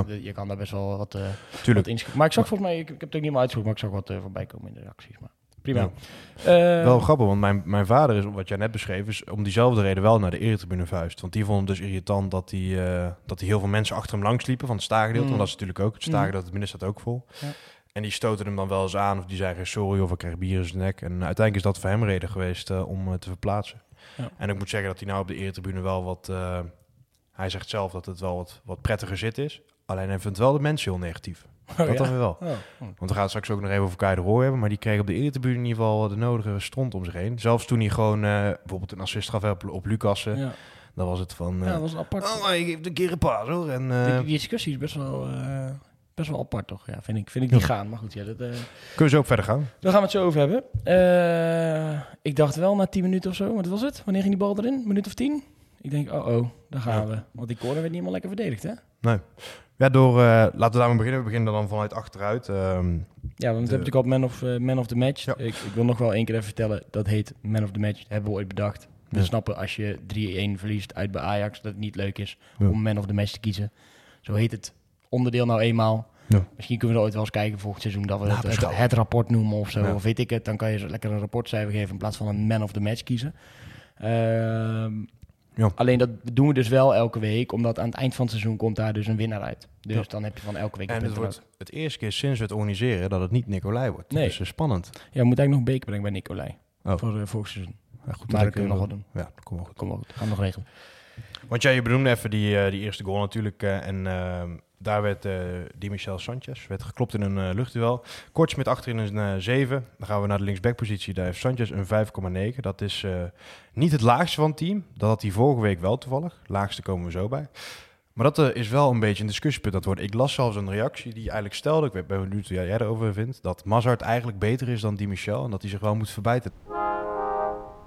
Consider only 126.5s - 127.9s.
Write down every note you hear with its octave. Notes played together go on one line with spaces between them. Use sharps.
G#2 F3 G#3 F4 G#4
D#4 G4